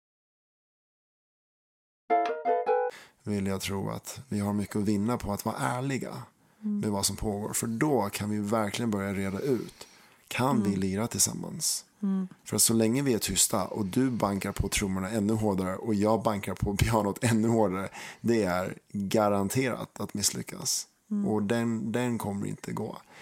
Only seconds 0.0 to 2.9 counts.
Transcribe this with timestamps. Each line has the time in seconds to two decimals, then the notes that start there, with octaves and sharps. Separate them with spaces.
2.10 E4 A4 C#5 F5
2.29 A#4 D#5
2.45 A4 B4 D#5 F5
2.66 A4 B4 G5 G#5